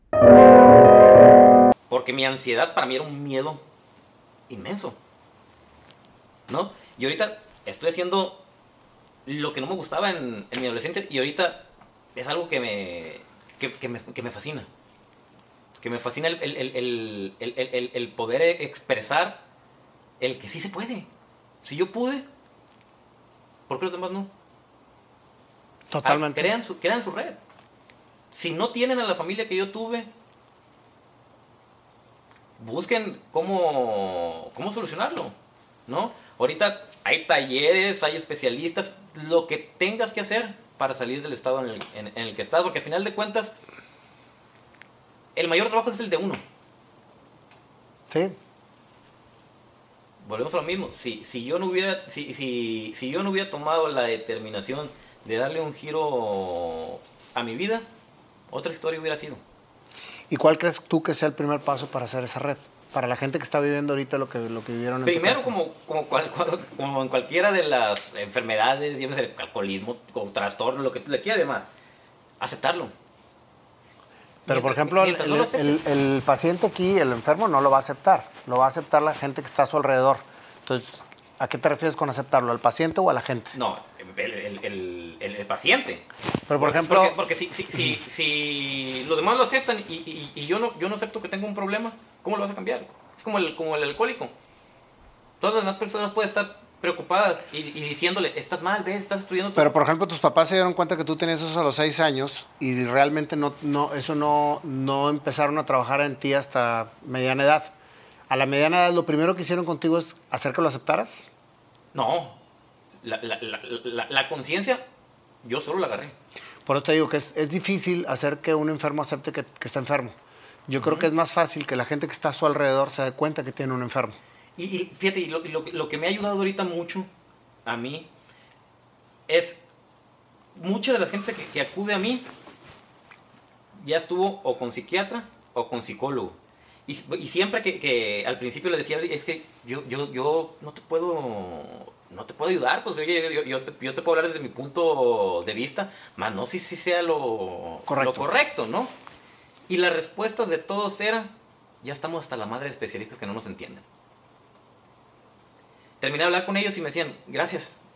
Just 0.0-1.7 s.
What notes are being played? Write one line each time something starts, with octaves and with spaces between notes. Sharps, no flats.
D#5
B2 G#3 B3 D5
C5
B4
B2 G#3 B3 D5
D#5
C5
B2 G#3 B3 D5